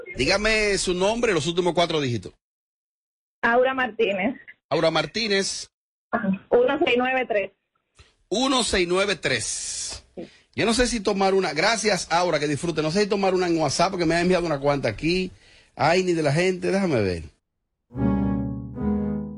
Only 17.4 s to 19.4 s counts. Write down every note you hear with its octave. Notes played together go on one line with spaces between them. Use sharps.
C#2 B2 G3 A#3 C#4
D#2 D#3 G#3 B3